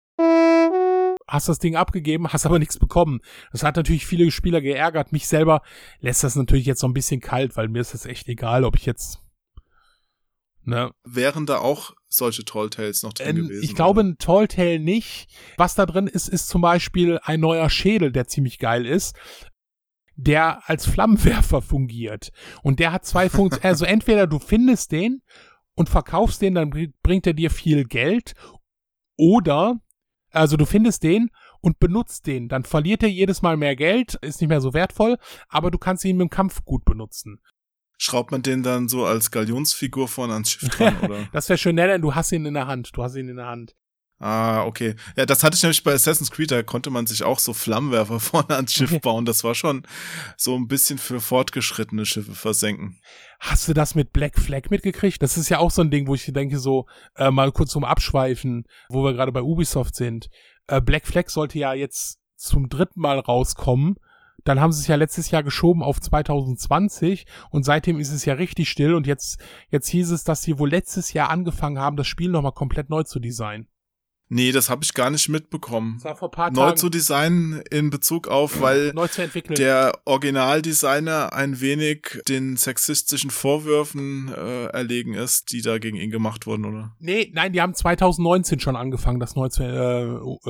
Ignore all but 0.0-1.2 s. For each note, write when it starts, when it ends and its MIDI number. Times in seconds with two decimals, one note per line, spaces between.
0.19 0.66 64
0.71 1.13 66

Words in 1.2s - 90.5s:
hast das Ding abgegeben, hast aber nichts bekommen. Das hat natürlich viele Spieler geärgert. Mich selber lässt das natürlich jetzt so ein bisschen kalt, weil mir ist das echt egal, ob ich jetzt ne, Wären da auch solche Tall Tales noch drin Ähm, gewesen? ich glaube ein Tall Tale nicht. Was da drin ist, ist zum Beispiel ein neuer Schädel, der ziemlich geil ist, der als Flammenwerfer fungiert. Und der hat zwei Funktionen. Also entweder du findest den und verkaufst den, dann bringt er dir viel Geld. Oder, also du findest den und benutzt den. Dann verliert er jedes Mal mehr Geld, ist nicht mehr so wertvoll, aber du kannst ihn im Kampf gut benutzen. Schraubt man den dann so als Galionsfigur vorne ans Schiff dran, oder? das wäre schön, denn du hast ihn in der Hand. Du hast ihn in der Hand. Ah, okay. Ja, das hatte ich nämlich bei Assassin's Creed, da konnte man sich auch so Flammenwerfer vorne ans Schiff okay. bauen. Das war schon so ein bisschen für fortgeschrittene Schiffe versenken. Hast du das mit Black Flag mitgekriegt? Das ist ja auch so ein Ding, wo ich denke, so äh, mal kurz zum Abschweifen, wo wir gerade bei Ubisoft sind. Äh, Black Flag sollte ja jetzt zum dritten Mal rauskommen. Dann haben sie es ja letztes Jahr geschoben auf 2020 und seitdem ist es ja richtig still und jetzt, jetzt hieß es, dass sie wohl letztes Jahr angefangen haben, das Spiel nochmal komplett neu zu designen. Nee, das habe ich gar nicht mitbekommen. Das war vor paar Neu zu designen in Bezug auf, weil Neu zu entwickeln. der Originaldesigner ein wenig den sexistischen Vorwürfen äh, erlegen ist, die da gegen ihn gemacht wurden, oder? Nee, nein, die haben 2019 schon angefangen, das neu zu, äh,